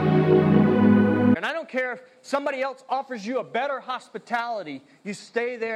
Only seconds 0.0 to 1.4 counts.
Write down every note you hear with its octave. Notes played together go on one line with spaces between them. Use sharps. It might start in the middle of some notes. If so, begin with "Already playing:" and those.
Already playing: F#2 D#3 G#3 F#4
G#2 G#3 B3 B4